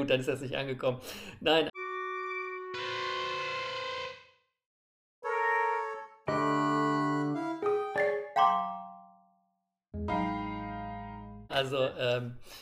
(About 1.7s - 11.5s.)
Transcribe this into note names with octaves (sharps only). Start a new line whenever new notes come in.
F#4 D6
F4 B4 C5
A4 A#4 C#5
D3 A3 G4 D#5 B5 F#6
E4 F5
G#4 G5 D#6
G#4 C#5 D5 A6 C7
F5 G5 A#5 C6 D6
E2 G#3
A1 F#3 D#4 F5 G5 B5 C7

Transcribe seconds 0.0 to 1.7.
gut, dann ist das nicht angekommen. Nein,